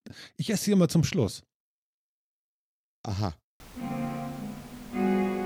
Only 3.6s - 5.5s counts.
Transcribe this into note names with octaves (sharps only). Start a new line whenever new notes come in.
D3 F3 A#3 C4
G#3 B3
F3 G3 B3 F#4 G#4